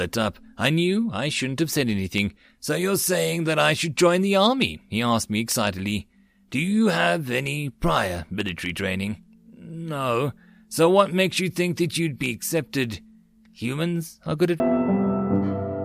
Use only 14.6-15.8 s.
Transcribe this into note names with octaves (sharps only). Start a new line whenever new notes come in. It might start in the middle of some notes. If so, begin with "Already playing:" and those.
Already playing: F2 C3 B3 E5
G3
G2